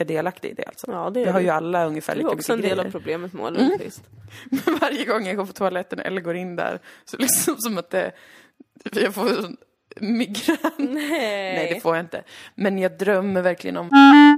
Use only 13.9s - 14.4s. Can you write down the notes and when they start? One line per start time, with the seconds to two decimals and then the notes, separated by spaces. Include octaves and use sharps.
13.94 C#4
14.12 D4